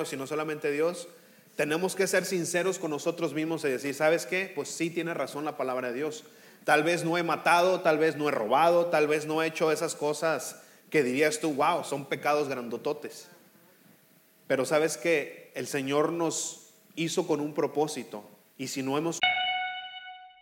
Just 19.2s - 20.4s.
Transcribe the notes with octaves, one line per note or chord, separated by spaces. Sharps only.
F#5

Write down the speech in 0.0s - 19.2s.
sino solamente Dios, tenemos que ser sinceros con nosotros mismos y decir, ¿sabes qué? Pues sí tiene razón la palabra de Dios. Tal vez no he matado, tal vez no he robado, tal vez no he hecho esas cosas que dirías tú, wow, son pecados grandototes. Pero sabes que el Señor nos hizo con un propósito y si no hemos